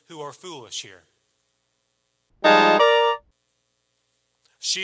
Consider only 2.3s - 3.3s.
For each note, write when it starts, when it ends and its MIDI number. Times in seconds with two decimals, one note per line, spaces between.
2.44 2.77 53
2.44 2.77 55
2.44 2.77 56
2.44 2.77 63
2.44 2.77 65
2.44 2.77 81
2.79 3.11 70
2.79 3.11 74
2.79 3.11 82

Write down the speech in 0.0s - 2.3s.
who are foolish here.